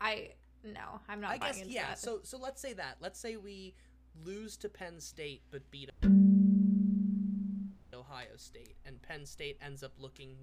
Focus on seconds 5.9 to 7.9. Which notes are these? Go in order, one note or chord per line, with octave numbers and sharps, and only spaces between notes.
G3 A3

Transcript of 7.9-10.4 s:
Ohio State, and Penn State ends up looking